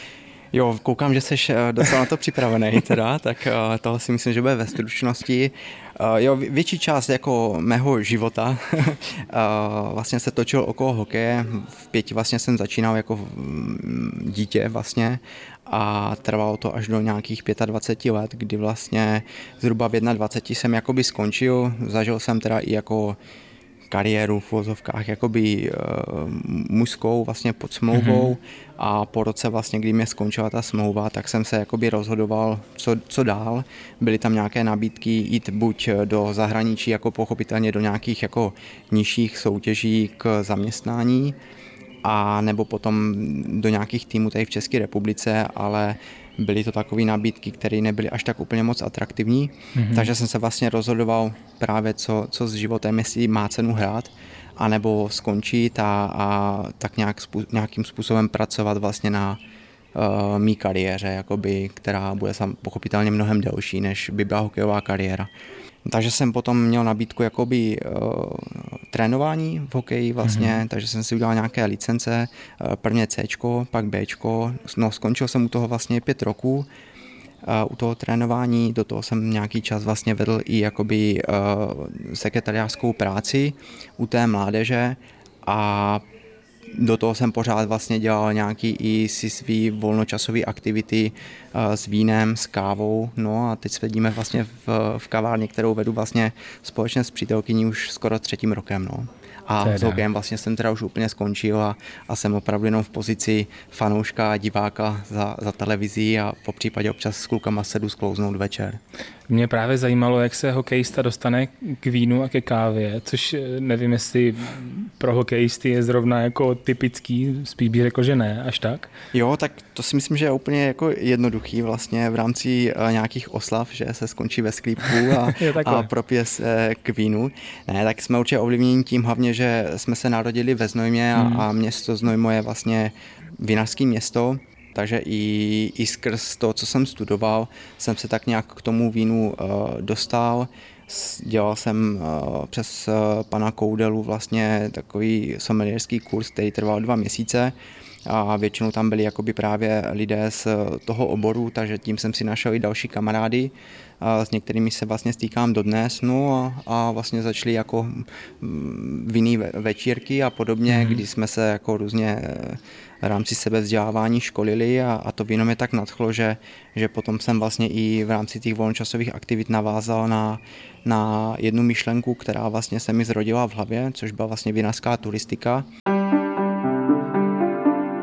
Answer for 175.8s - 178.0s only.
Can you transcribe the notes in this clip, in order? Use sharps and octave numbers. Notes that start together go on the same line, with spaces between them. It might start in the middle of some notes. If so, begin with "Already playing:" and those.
G3
D4
G3
C3
D3
G3
F4
D4